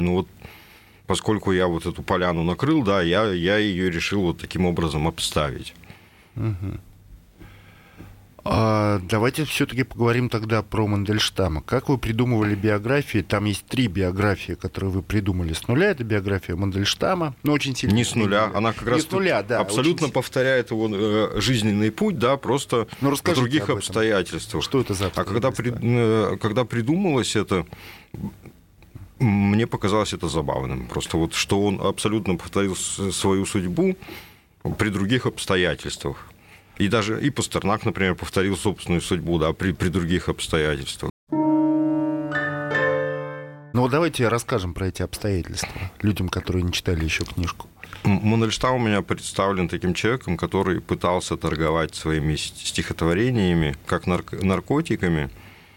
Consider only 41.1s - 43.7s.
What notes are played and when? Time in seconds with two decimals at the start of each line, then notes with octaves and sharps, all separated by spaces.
41.32 D3 D#4
42.32 D#6 F#6 A6
42.71 A4 C5 A6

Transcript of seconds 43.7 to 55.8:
Ну, давайте расскажем про эти обстоятельства людям, которые не читали еще книжку. Мандельштам у меня представлен таким человеком, который пытался торговать своими стихотворениями как наркотиками,